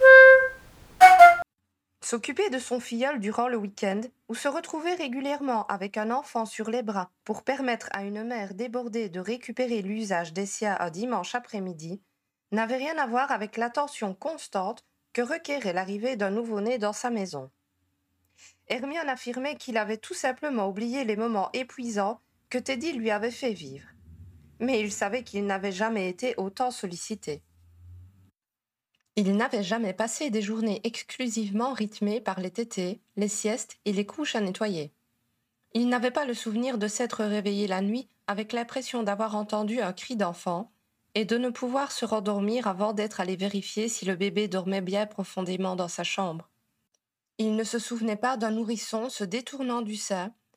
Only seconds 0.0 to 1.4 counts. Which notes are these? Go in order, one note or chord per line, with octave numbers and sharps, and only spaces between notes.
C5
F#5
F5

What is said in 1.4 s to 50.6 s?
S'occuper de son filleul durant le week-end, ou se retrouver régulièrement avec un enfant sur les bras pour permettre à une mère débordée de récupérer l'usage des siens un dimanche après-midi, n'avait rien à voir avec l'attention constante que requérait l'arrivée d'un nouveau-né dans sa maison. Hermione affirmait qu'il avait tout simplement oublié les moments épuisants que Teddy lui avait fait vivre. Mais il savait qu'il n'avait jamais été autant sollicité. Il n'avait jamais passé des journées exclusivement rythmées par les tétés, les siestes et les couches à nettoyer. Il n'avait pas le souvenir de s'être réveillé la nuit avec l'impression d'avoir entendu un cri d'enfant et de ne pouvoir se rendormir avant d'être allé vérifier si le bébé dormait bien profondément dans sa chambre. Il ne se souvenait pas d'un nourrisson se détournant du sein